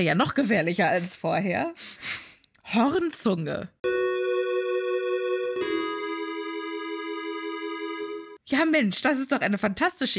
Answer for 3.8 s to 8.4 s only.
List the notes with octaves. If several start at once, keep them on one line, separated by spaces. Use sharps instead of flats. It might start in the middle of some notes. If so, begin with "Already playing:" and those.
F#4 B4
F#4
E4 G#4